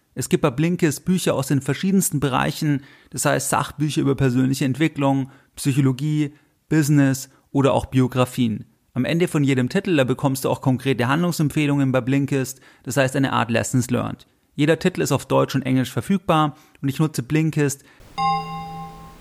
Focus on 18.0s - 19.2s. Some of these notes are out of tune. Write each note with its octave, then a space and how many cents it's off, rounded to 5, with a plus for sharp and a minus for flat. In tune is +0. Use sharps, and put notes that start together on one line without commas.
E3 +0 G5 +35 C6 +25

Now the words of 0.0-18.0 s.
Es gibt bei Blinkist Bücher aus den verschiedensten Bereichen, das heißt Sachbücher über persönliche Entwicklung, Psychologie, Business oder auch Biografien. Am Ende von jedem Titel, da bekommst du auch konkrete Handlungsempfehlungen bei Blinkist, das heißt eine Art Lessons Learned. Jeder Titel ist auf Deutsch und Englisch verfügbar und ich nutze Blinkist